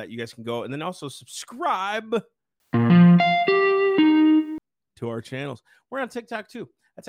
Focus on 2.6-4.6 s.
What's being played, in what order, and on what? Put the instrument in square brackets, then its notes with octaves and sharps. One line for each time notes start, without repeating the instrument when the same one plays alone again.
[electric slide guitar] A#2
F3
F5
G4
D#4